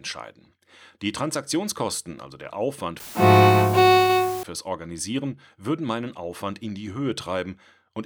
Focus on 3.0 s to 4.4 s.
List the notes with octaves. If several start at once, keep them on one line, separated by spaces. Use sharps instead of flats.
G#2 F3 A3 F#4
F#4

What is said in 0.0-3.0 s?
entscheiden. Die Transaktionskosten, also der Aufwand